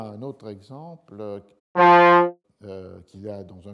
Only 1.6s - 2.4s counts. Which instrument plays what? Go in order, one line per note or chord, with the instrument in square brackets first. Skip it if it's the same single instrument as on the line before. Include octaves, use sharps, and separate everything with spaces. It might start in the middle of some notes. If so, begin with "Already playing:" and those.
[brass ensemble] F3